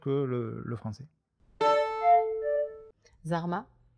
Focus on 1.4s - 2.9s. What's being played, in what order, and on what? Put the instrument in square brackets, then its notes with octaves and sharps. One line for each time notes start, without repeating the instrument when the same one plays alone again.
[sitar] A4 [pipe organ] D5
[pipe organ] F5
D5